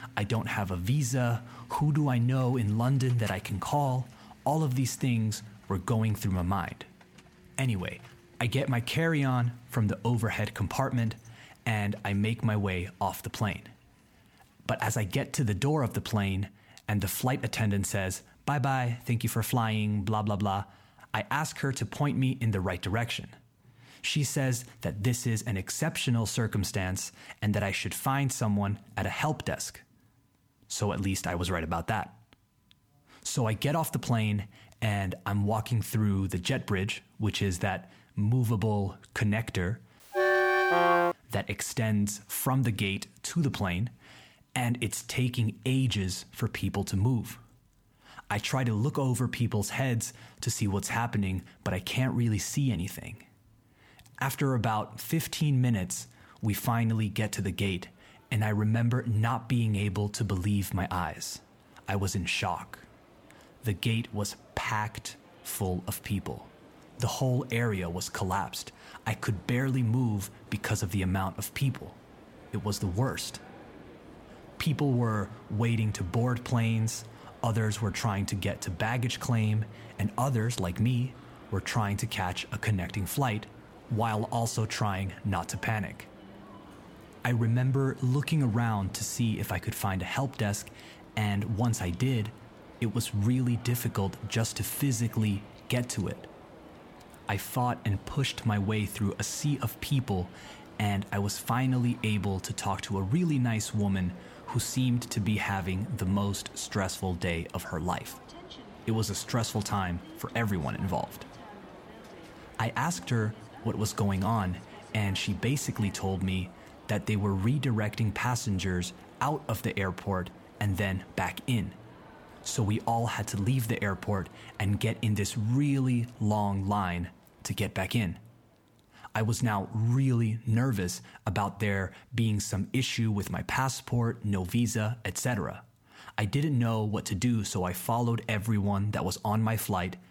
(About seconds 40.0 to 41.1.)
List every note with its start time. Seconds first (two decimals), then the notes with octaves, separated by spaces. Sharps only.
40.15 F#4 D5 G5
40.70 F3 C#6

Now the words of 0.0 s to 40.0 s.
I don't have a visa. Who do I know in London that I can call? All of these things were going through my mind. Anyway, I get my carry on from the overhead compartment and I make my way off the plane. But as I get to the door of the plane and the flight attendant says, Bye bye, thank you for flying, blah, blah, blah, I ask her to point me in the right direction. She says that this is an exceptional circumstance and that I should find someone at a help desk. So at least I was right about that. So I get off the plane and I'm walking through the jet bridge, which is that movable connector